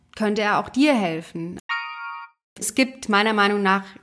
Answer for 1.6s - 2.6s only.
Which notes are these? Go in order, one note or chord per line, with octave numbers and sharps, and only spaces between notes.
A#5 C#6 D#6 F6 D7